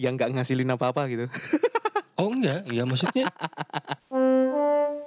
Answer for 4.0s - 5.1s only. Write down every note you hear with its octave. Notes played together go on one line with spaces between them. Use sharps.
C4
D4